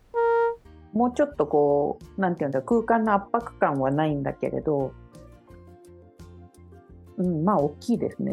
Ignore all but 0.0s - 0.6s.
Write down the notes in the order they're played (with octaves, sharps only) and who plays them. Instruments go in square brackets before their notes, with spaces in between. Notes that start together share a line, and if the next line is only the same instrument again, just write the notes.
[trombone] A#4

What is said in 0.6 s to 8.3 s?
もうちょっとこうなんていうんだ空間の圧迫感はないんだけれど、うん、まあ大きいですね。